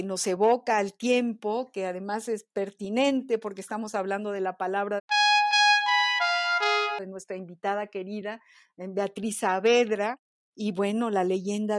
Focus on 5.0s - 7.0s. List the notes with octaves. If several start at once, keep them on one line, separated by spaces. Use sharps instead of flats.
G#5
G#5
B5
F5
G#4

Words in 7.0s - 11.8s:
de nuestra invitada querida, Beatriz Saavedra. Y bueno, la leyenda